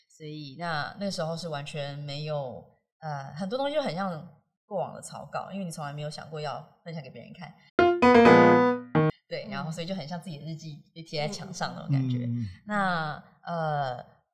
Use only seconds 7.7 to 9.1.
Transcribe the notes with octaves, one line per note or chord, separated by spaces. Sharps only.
F4
B3
A#3
A#2 F3 G#3 B3
D#3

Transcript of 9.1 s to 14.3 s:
对，然后所以就很像自己的日记被贴在墙上那种感觉。嗯、那呃，